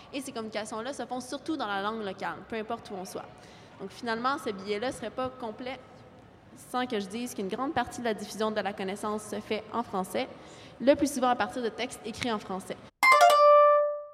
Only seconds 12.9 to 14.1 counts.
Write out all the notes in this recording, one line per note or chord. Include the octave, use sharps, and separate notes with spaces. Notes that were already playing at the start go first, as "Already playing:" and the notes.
C6
D5
F5
D5